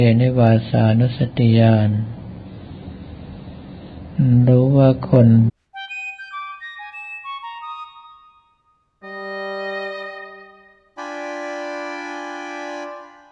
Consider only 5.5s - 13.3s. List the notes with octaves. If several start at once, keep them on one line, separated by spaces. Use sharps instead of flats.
G5
D#7
G6
D6
A#6
G#5
E7
C#6
A#5
D#6
G3 D#5
D4 F4 D5 G5 G#5 B5